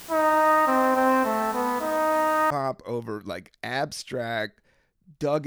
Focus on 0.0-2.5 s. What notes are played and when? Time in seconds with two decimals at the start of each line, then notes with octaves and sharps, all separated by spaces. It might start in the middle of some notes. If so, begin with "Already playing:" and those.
0.11 D#4
0.67 C4
0.96 C4
1.25 A3
1.53 B3
1.81 D#4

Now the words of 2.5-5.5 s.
hop over like abstract, dug